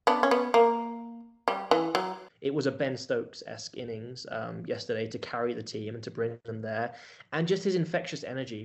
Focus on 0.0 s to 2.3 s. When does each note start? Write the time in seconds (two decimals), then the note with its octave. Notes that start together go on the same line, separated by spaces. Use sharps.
0.07 B3 D4
0.23 C#4
0.31 B3
0.54 A#3
1.48 G3
1.71 E3
1.95 F#3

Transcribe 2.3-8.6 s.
It was a Ben Stokes esque innings um, yesterday to carry the team and to bring them there. And just his infectious energy.